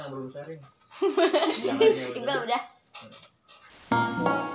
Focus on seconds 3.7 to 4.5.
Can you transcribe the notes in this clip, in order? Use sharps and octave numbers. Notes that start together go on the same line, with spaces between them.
A#2 A#3
F3 B3 D#4
C#4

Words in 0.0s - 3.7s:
yang belum sharing. Iqbal udah.